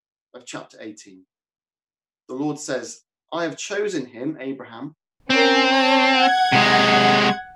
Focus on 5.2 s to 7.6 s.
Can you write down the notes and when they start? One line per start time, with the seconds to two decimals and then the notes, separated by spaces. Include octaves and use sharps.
5.30 C4 C#4 A#4
5.71 C#5 A5
6.15 F#5 G#6
6.52 C3 G#3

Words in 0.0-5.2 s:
of chapter 18. The Lord says, I have chosen him, Abraham,